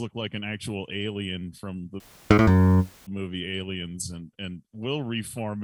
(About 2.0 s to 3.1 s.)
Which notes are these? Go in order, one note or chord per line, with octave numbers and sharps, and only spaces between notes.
G#2
A2
F#2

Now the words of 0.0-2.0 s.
look like an actual alien from the